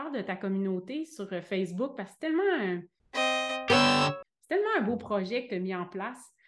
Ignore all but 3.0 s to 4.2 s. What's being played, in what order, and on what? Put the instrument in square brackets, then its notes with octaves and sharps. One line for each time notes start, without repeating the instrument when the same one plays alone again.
[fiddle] C4 D#5
[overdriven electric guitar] D3 G4 [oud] B3 [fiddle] C#5 E6